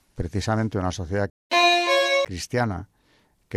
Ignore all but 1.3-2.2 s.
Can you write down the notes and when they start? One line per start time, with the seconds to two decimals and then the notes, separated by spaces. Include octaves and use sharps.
1.51 F4
1.89 C#5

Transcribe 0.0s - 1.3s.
precisamente una sociedad